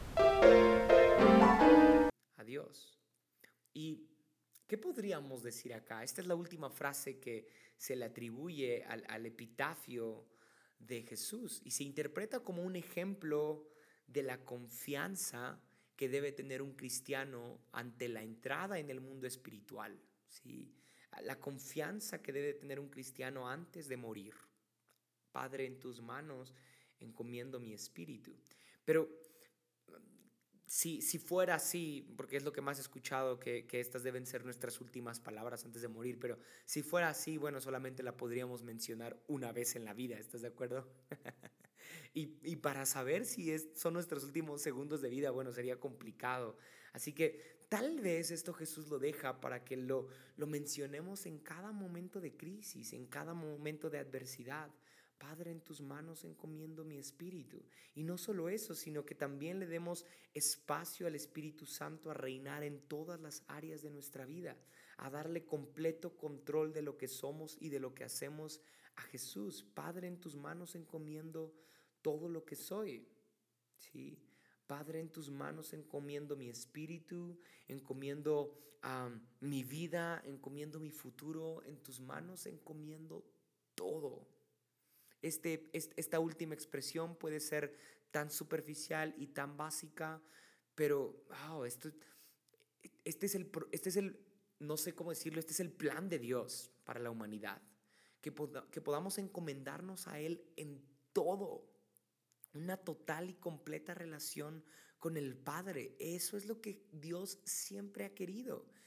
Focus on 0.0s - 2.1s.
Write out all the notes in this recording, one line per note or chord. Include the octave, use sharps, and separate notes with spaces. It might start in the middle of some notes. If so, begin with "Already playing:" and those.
G4 E5
A3 F4 A#4 C5 C#5 F5
F4 A4 A#4 C5 D#5 E5
G3 A3 A#3 C4 G4 A4
F5 F#5 A5 B5 C#6
A#3 D4 D#4 B4 G#5 A5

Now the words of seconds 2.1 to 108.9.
a Dios. ¿Y qué podríamos decir acá? Esta es la última frase que se le atribuye al, al epitafio de Jesús y se interpreta como un ejemplo de la confianza que debe tener un cristiano ante la entrada en el mundo espiritual. ¿sí? La confianza que debe tener un cristiano antes de morir. Padre, en tus manos encomiendo mi espíritu. Pero si, si fuera así, porque es lo que más he escuchado, que, que, estas deben ser nuestras últimas palabras antes de morir, pero si fuera así, bueno, solamente la podríamos mencionar una vez en la vida, ¿estás de acuerdo? y, y, para saber si es, son nuestros últimos segundos de vida, bueno, sería complicado. Así que tal vez esto Jesús lo deja para que lo, lo mencionemos en cada momento de crisis, en cada momento de adversidad. Padre, en tus manos encomiendo mi espíritu. Y no solo eso, sino que también le demos espacio al Espíritu Santo a reinar en todas las áreas de nuestra vida, a darle completo control de lo que somos y de lo que hacemos a Jesús. Padre, en tus manos encomiendo todo lo que soy. ¿Sí? Padre, en tus manos encomiendo mi espíritu, encomiendo mi vida, encomiendo mi futuro, en tus manos encomiendo todo. Este, esta última expresión puede ser tan superficial y tan básica, pero esto, este es el, este es el no sé cómo decirlo, este es el plan de Dios para la humanidad. Que, que podamos encomendarnos a Él en todo. Una total y completa relación con el Padre. Eso es lo que Dios siempre ha querido.